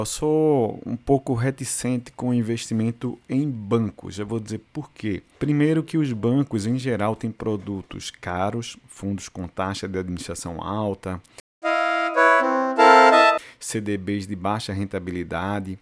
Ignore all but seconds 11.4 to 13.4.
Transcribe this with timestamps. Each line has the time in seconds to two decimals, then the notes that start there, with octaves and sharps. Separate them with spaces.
11.64 E4 D#5 F5
12.16 E4 B4 C#5
12.41 C4
12.78 C4 E4 A4 A#4 F5 A5
13.12 D#5 E5 A5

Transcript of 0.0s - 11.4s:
Eu sou um pouco reticente com investimento em bancos. Eu vou dizer por quê. Primeiro que os bancos em geral têm produtos caros, fundos com taxa de administração alta,